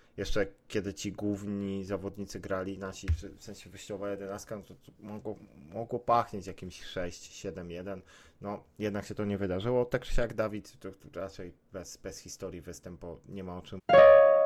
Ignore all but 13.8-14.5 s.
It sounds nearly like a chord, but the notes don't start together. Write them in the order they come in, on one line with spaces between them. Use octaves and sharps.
F5 C#5 D#5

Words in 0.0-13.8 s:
jeszcze kiedy ci główni zawodnicy grali, nasi, w sensie wyjściowa jedenastka, no to, to mogło, mogło pachnieć jakimś 6-7-1. No, jednak się to nie wydarzyło. Tak czy siak Dawid, to, to raczej bez, bez historii występu nie ma o czym